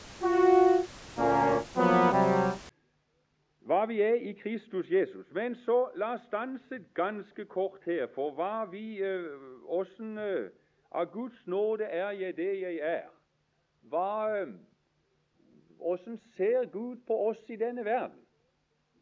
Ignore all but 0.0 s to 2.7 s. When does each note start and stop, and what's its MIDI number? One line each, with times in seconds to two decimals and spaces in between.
0.23 0.81 65
0.23 0.81 66
1.18 1.56 38
1.18 1.56 46
1.18 1.56 58
1.18 1.56 61
1.77 2.10 53
1.77 2.10 54
1.77 2.10 58
1.77 2.10 59
2.12 2.51 48
2.12 2.51 54
2.12 2.51 55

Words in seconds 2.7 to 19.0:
Hva vi er i Kristus Jesus. Men så la oss stanse ganske kort her for hva vi, åssen eh, eh, Av Guds nåde er jeg det jeg er. Hva Åssen ser Gud på oss i denne verden?